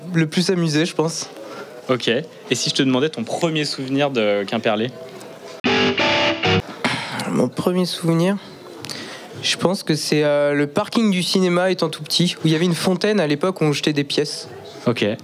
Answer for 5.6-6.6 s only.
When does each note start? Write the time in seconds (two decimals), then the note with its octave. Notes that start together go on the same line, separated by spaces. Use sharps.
5.66 B3 G4 A4 G#5
5.99 E4 C#5 D5 E5 G5 A5
6.45 G2 E3 F#4 A#4 F#5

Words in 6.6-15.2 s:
Mon premier souvenir, je pense que c'est euh, le parking du cinéma étant tout petit, où il y avait une fontaine à l'époque où on jetait des pièces. Ok.